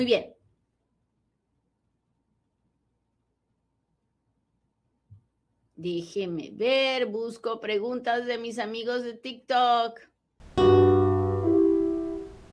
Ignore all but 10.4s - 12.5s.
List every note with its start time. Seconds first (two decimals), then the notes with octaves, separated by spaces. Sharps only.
10.58 G2 F#4
11.43 E4 G4